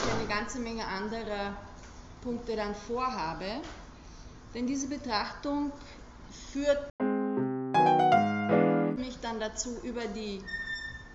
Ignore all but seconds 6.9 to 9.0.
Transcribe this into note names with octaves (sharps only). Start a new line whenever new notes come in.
G#3 C4
C3
D#3 F#3 B3 G#5
G5
F#5
G#2 F5
E3 G#3 B3 D4